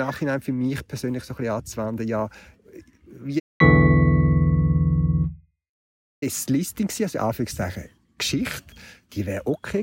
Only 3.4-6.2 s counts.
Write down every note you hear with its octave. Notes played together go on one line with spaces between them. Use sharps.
B1 E2 D3 E3 C#6 B6